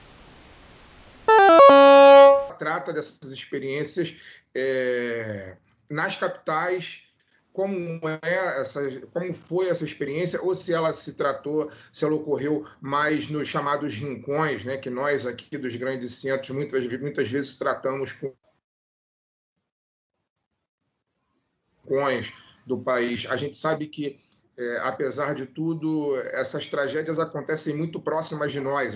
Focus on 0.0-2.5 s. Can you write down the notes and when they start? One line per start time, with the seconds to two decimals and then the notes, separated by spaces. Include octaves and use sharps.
1.28 A4
1.39 G4
1.49 E4
1.59 C#5
1.69 C#4